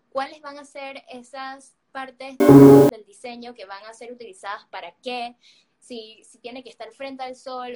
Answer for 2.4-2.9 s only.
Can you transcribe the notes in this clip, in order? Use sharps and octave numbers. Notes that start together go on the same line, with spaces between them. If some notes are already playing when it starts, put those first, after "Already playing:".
Already playing: B3 D4 G4 D5
C#3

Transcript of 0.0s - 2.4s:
cuáles van a ser esas partes